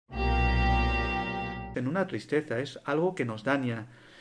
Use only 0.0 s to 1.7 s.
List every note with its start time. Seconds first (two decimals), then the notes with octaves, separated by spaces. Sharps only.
0.12 B1 A#2 A#3 G4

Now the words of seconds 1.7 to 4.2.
en una tristeza, es algo que nos daña,